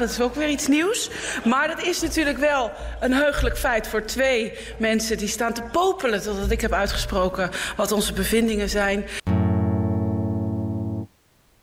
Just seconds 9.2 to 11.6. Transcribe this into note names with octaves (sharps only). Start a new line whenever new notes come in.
F#2 A2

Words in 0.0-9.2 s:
Dat is ook weer iets nieuws. Maar dat is natuurlijk wel een heugelijk feit voor twee mensen die staan te popelen totdat ik heb uitgesproken wat onze bevindingen zijn.